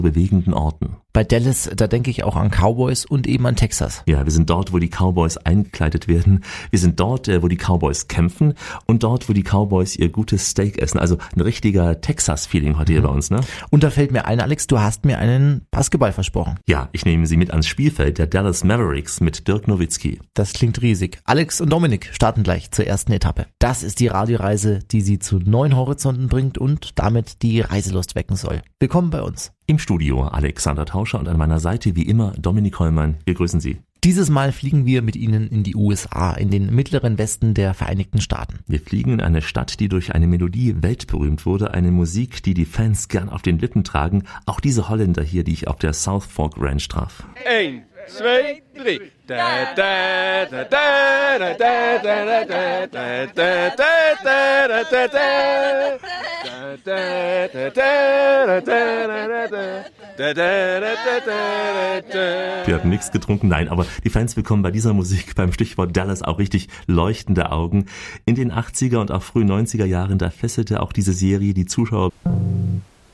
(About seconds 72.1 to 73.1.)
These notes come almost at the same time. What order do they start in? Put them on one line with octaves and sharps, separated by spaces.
F3 B2 G2